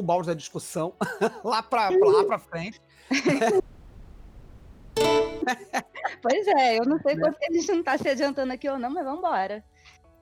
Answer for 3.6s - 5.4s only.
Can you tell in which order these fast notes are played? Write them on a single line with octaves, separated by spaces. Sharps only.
A4 D4 E4